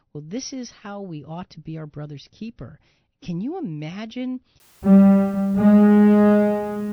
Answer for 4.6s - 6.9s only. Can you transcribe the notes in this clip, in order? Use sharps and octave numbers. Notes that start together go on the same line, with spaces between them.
G3
G#3